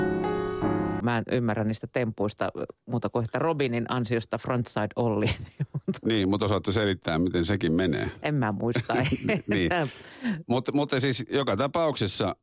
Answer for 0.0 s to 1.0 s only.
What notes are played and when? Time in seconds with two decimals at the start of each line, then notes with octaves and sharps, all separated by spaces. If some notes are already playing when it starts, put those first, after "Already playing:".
Already playing: G#1 G#2 F3 G#3 C#4 F#4
0.24 G#4
0.61 G#1 G#2 F3 G#3 C#4